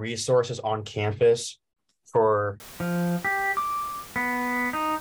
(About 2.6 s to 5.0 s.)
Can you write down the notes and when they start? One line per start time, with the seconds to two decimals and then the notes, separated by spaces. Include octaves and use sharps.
2.80 F3
3.25 G4
3.57 D6
4.16 B3
4.73 D#4